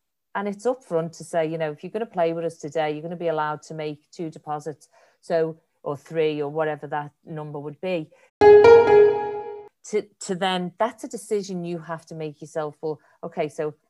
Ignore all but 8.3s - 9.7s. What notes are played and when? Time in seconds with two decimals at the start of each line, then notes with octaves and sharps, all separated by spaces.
8.41 G#4
8.64 A#4
8.87 G#4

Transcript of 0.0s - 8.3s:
And it's upfront to say, you know, if you're going to play with us today, you're going to be allowed to make two deposits. So, or three, or whatever that number would be.